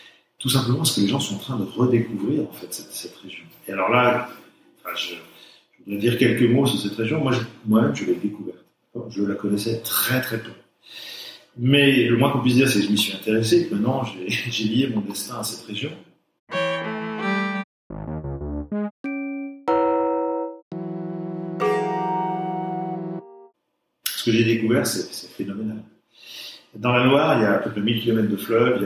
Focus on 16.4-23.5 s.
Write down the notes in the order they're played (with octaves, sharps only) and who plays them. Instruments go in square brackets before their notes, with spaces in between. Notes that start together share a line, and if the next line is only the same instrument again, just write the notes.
[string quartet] E3 [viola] C#5 G5
[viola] A3
[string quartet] G3 G4
[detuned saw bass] G#1
D#2
C#2
D2
G#3
[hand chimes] C#4 D7
E4 B4 C#5 F#5 A#5 E6
[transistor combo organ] E3 F#3
[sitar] A#3 G4 [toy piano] G#4 B4 [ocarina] F#5